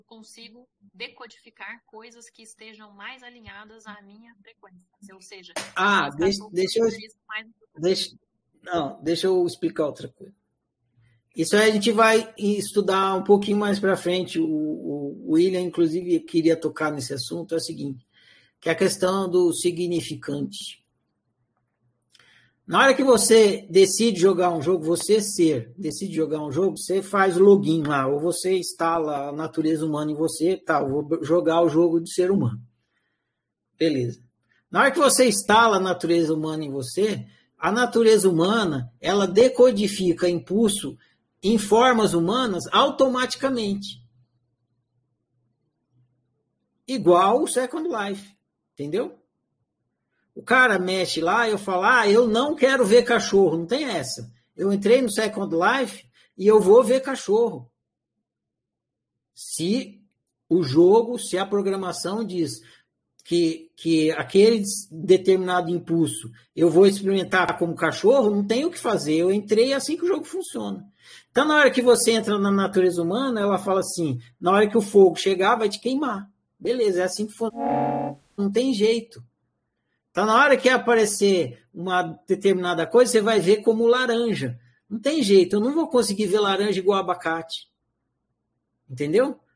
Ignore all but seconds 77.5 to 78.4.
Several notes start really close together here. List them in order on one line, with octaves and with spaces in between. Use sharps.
A#3 C#4 B3 D4 C#3